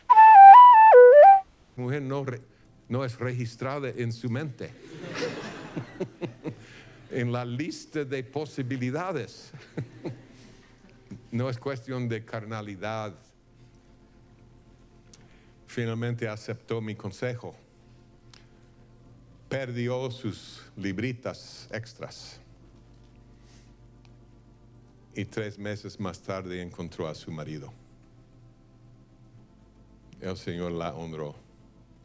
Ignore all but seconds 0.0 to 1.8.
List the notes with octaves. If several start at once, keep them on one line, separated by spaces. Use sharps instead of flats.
B5
A5
G5
B5
A5
B4
D5
G5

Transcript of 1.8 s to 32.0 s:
mujer no, no es registrada en su mente, en la lista de posibilidades. No es cuestión de carnalidad. Finalmente aceptó mi consejo. Perdió sus libritas extras. Y tres meses más tarde encontró a su marido. El Señor la honró.